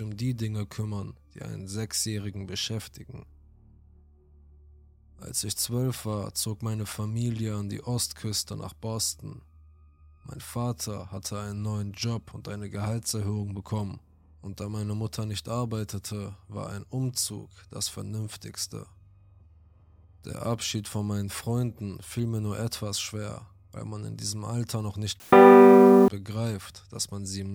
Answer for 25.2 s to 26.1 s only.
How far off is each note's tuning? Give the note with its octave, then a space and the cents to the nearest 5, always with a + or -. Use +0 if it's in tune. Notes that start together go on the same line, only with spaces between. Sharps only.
G3 -5 B3 +0 D6 +40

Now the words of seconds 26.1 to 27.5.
begreift, dass man sie im